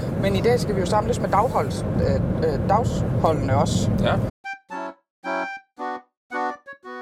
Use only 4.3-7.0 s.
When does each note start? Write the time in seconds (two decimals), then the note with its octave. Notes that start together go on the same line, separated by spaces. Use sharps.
4.45 G5
4.71 F#3 C#4 E4 A5
5.24 F#3 C#4 E4 G5
5.78 B3 D4 F#4
6.31 B3 D4 F#4 F#5
6.49 D5
6.67 C#5
6.84 B3 F#4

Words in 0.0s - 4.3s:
Men i dag skal vi jo samles med dagholds, øh, øh, dagsholdene også. Ja.